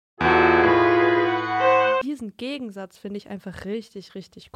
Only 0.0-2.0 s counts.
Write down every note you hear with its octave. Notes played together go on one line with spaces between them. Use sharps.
E2 B2 F4 F#4 G#4 A4
A2 B4
F#5
C5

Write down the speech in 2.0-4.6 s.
diesen Gegensatz finde ich einfach richtig, richtig